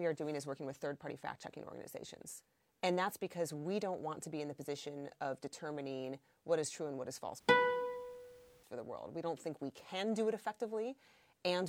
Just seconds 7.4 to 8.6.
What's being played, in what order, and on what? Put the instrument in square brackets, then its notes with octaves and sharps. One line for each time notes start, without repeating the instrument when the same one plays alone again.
[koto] B4